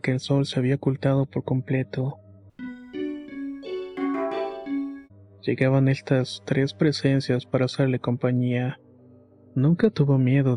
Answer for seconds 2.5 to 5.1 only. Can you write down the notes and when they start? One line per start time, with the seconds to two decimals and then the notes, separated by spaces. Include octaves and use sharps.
2.59 B3
2.93 D4 F#4
3.28 C#4
3.63 F#4 A4 C#5
3.97 C#4 F#4
4.14 E4 G4
4.31 E4 F#4 G4 A4 C#5
4.66 C#4